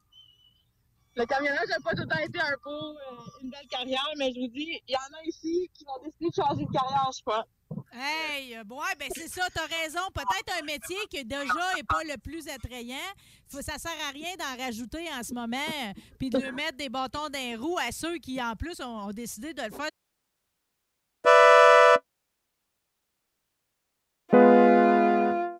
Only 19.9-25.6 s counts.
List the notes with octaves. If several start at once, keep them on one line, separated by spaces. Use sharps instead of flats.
B4 D5 E5
G#3 B3 F4 B4